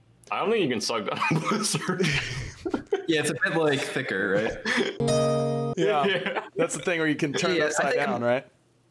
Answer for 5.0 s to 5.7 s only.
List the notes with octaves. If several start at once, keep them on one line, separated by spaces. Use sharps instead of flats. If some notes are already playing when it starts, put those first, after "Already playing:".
Already playing: C#3 A#3
D#5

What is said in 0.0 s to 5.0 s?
I don't think you can suck down a blizzard. Yeah, it's a bit like thicker, right?